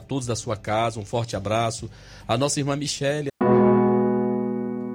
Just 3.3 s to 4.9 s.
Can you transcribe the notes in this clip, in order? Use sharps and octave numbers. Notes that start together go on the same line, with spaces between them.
B2 G#3 B3 F#4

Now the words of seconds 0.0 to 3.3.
a todos da sua casa, um forte abraço. A nossa irmã Michele,